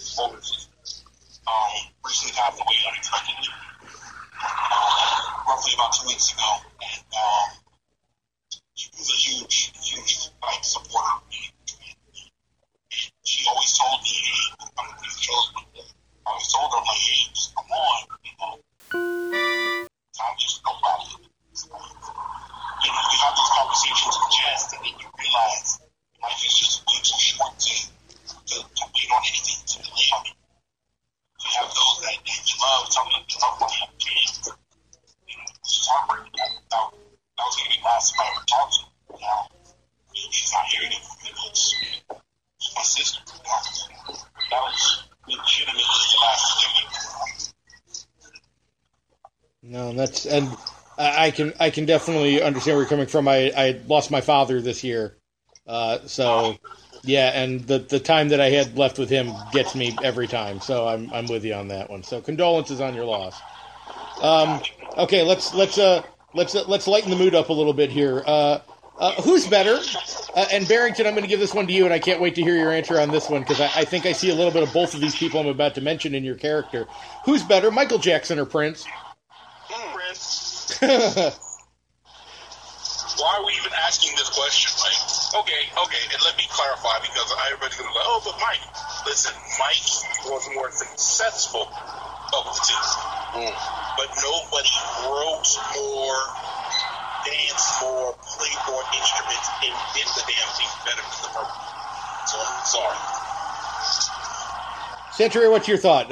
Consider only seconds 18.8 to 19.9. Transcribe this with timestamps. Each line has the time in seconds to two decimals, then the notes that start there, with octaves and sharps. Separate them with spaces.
18.91 F4 F#6
19.33 D5 B5 D6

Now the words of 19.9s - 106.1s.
time just go by. You know, you have those conversations with jest, and then you realize life is just way too short to, to, to wait on anything to delay on it. To have those that, that you love telling you, love what you can. You know, it's just heartbreaking. That, that, that was going to be the last time I ever talked to her. You know, she's not hearing it from me. It's, it's my sister. You know? That was legitimately the last thing. No, that's and I can I can definitely understand where you're coming from. I I lost my father this year, uh, so yeah, and the the time that I had left with him gets me every time. So I'm I'm with you on that one. So condolences on your loss. Um, okay, let's let's uh let's uh, let's lighten the mood up a little bit here. Uh, uh, who's better? Uh, and Barrington, I'm going to give this one to you, and I can't wait to hear your answer on this one because I, I think I see a little bit of both of these people I'm about to mention in your character. Who's better, Michael Jackson or Prince? Why are we even asking this question, Mike? Okay, okay, and let me clarify because everybody's gonna go, oh, but Mike, listen, Mike was more successful of the two, but nobody wrote more, danced more, played more instruments, and did the damn thing better than the purple. So I'm sorry. Santori, what's your thought?